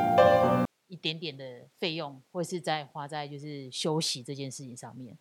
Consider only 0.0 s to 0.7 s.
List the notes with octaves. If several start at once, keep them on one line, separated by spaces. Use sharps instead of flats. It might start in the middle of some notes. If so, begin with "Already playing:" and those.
Already playing: A#2 F3 F5 G5
C5 D5
B2 F#3